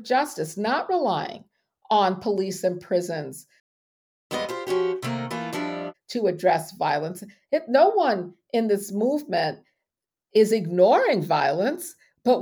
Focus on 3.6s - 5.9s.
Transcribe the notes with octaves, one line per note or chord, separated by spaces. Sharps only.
F2 G3 G#3 B3 E4 D#5
F4 G4 C5
F3 C#4 F#4 G4
C3 D#3 A3 A#3
E3 A3 A#3 F4
F2 F3 G3 D4 E5